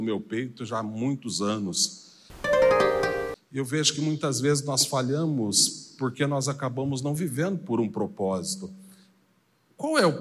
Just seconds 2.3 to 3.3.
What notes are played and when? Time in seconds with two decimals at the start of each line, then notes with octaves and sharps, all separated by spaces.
2.44 D5
2.53 C5
2.62 A#4
2.71 G#4
2.80 G4
3.03 G4